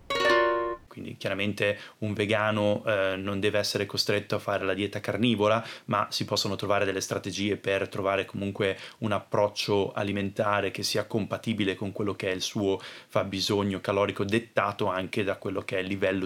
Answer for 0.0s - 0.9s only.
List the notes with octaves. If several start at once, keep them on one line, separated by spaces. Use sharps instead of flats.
F4 F#4 A#4 C#5 D5